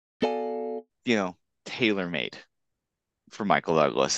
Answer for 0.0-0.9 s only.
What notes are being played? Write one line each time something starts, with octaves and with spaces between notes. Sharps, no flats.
B3 F#4 A4 D5 F5 G#5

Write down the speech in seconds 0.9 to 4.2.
you know tailor-made for Michael Douglas.